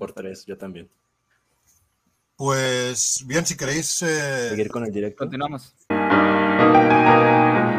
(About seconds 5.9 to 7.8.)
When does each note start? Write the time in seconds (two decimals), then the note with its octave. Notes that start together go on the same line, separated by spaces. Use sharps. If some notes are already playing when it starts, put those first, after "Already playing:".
Already playing: G2 G3 A#3 D#4 G#5
6.10 G2 G3 A#3 D#4
6.58 B2 A#3 D#4 D#5
6.74 G5
6.90 G#5
7.06 B2 A#3 D#4 A#5
7.55 A#2 G#3 D#4